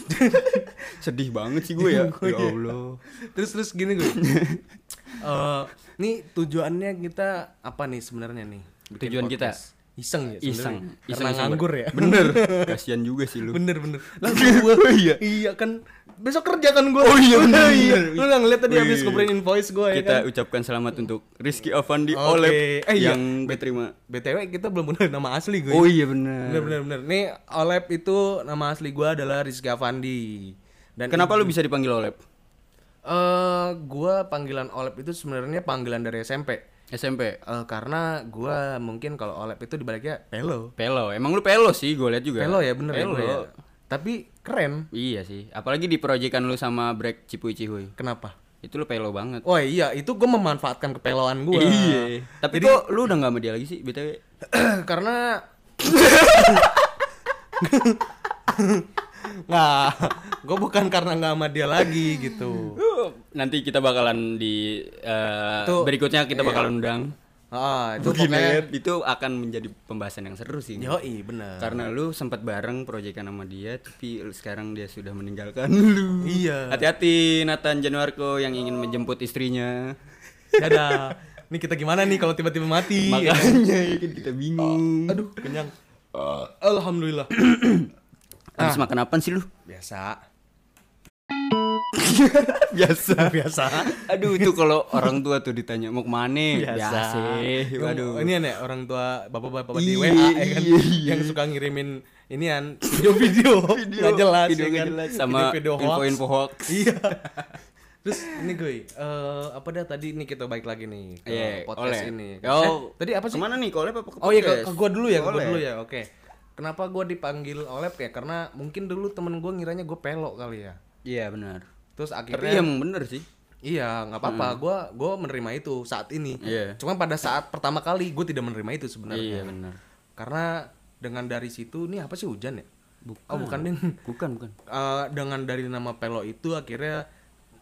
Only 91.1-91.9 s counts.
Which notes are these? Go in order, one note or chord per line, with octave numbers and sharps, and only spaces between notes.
C#4
A3 B5